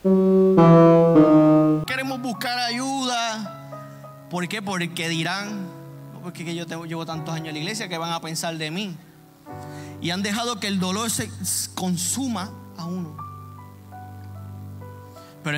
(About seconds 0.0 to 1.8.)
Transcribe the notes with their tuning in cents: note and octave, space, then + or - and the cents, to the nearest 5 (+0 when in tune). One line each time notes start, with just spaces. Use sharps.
F#3 +40
E3 +15
D#3 -15